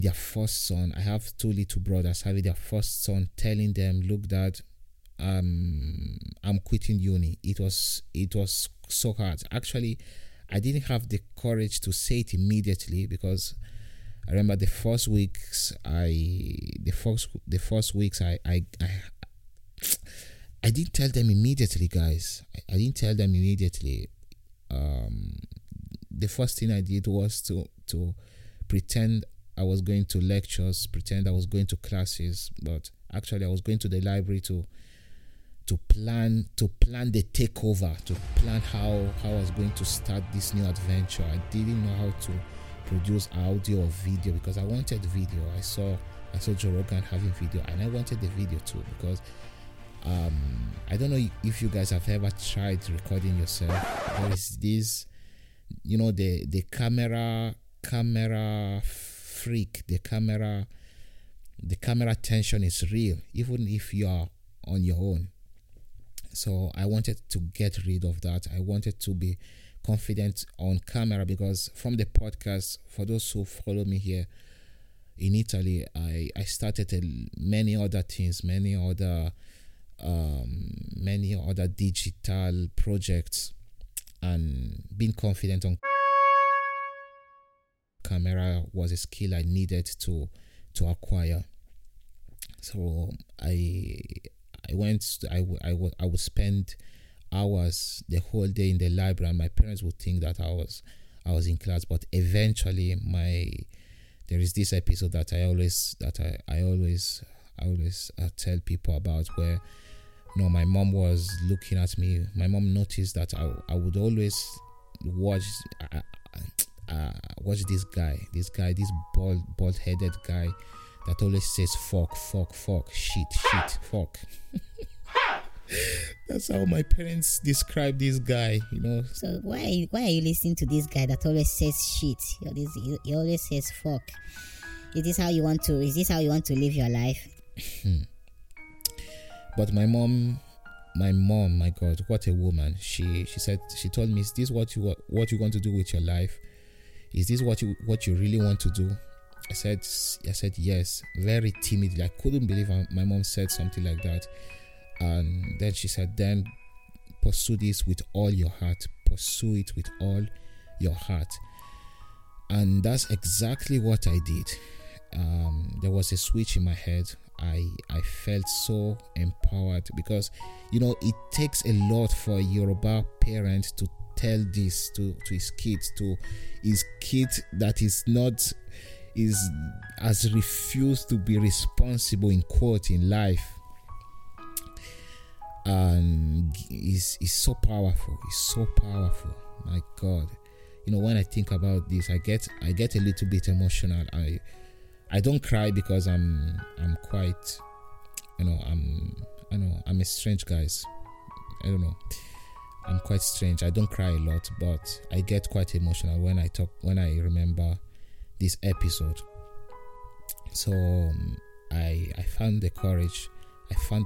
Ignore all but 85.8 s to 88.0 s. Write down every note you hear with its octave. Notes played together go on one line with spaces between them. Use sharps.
C#5